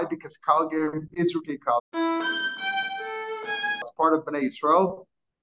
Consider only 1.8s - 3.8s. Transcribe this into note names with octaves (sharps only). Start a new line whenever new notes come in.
E4
G6
G5
A4
G#5